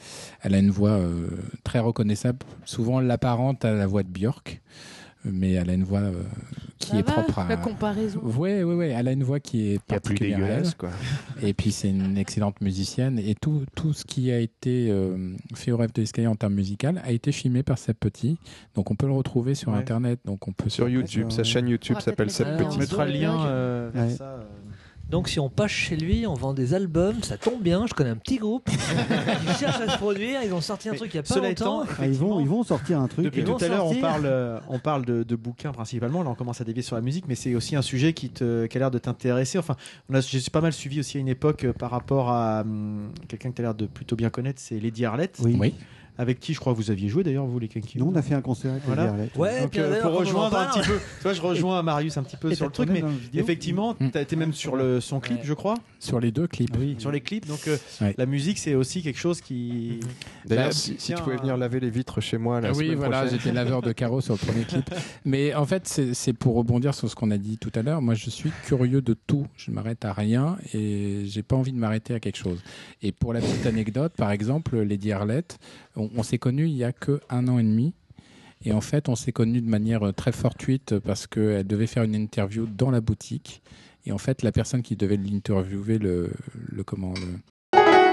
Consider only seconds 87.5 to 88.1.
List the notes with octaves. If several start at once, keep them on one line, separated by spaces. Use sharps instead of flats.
F#4
G#4
E4
F#4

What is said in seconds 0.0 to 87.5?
elle a une voix euh, très reconnaissable. Souvent, l'apparente à la voix de Björk. Mais elle a une voix euh, qui Ça est va, propre à. La comparaison. Ouais, ouais, ouais. Elle a une voix qui est Qui a plus dégueulasse, quoi. Et puis c'est une excellente musicienne. Et tout, tout ce qui a été euh, fait au rêve de l'escalier en termes musical a été filmé par Seb Petit. Donc on peut le retrouver sur Ouais. Internet. Donc on peut Sur YouTube, sa chaîne YouTube s'appelle Seb mettre On Petit. mettra le lien euh, vers ça. Donc si on passe chez lui, on vend des albums, ça tombe bien, je connais un petit groupe qui cherche à se produire, ils ont sorti un Mais truc il y a pas longtemps. étant, Ah, ils, vont, ils vont sortir un truc. Depuis tout à l'heure, on parle, euh, on parle de, de bouquins principalement. Là, on commence à dévier sur la musique, mais c'est aussi un sujet qui, te, qui a l'air de t'intéresser. Enfin, on a, pas mal suivi aussi à une époque euh, par rapport à hum, quelqu'un que tu as l'air de plutôt bien connaître, c'est Lady Arlette, Oui. Oui. Avec qui je crois que vous aviez joué d'ailleurs, vous les Kenki. Nous, on a fait un concert avec Voilà. les. Ouais, Donc, puis euh, d'ailleurs, pour rejoindre un petit peu, tu vois, je rejoins Marius un petit peu Et sur le truc, mais effectivement, Mm. tu as été même sur le, son clip, Ouais. je crois, Sur les deux clips. Oui. sur les clips. Donc, euh, Ouais. la musique, c'est aussi quelque chose qui. D'ailleurs, Bah, si, tu pouvais venir laver les vitres chez moi la Ah oui, voilà, j'étais laveur de carreaux sur le premier clip. Mais en fait, c'est pour rebondir sur ce qu'on a dit tout à l'heure. Moi, je suis curieux de tout. Je ne m'arrête à rien et j'ai pas envie de m'arrêter à quelque chose. Et pour la petite anecdote, par exemple, Lady Arlette, on, s'est connus il y a que un an et demi. Et en fait, on s'est connus de manière euh, très fortuite parce qu'elle devait faire une interview dans la boutique. Et en fait, la personne qui devait l'interviewer, le, le, comment,